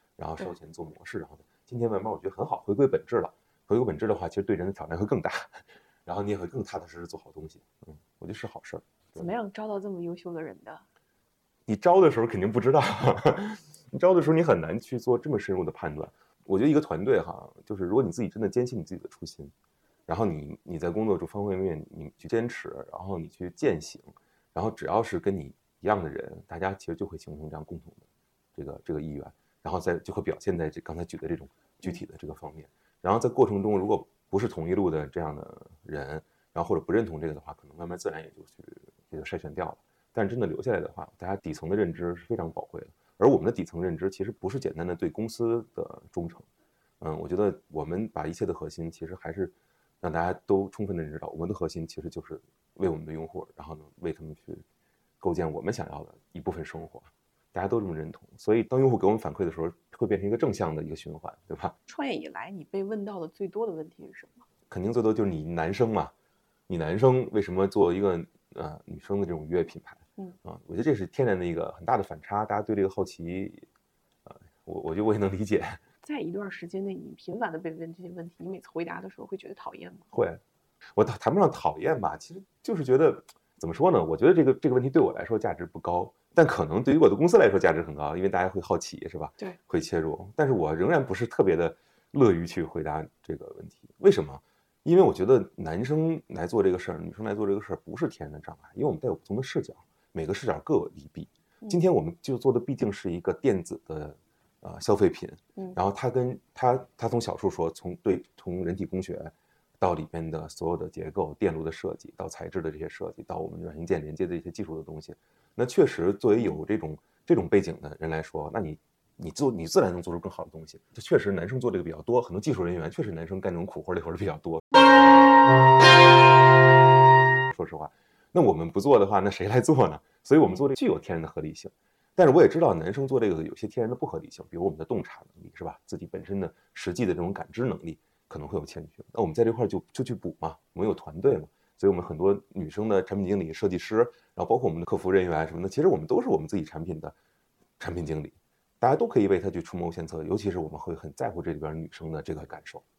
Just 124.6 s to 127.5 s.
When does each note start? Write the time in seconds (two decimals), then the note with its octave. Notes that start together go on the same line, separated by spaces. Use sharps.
124.74 C#4 A#4 C5 A#5
125.45 C3
125.80 A#3 C4 F4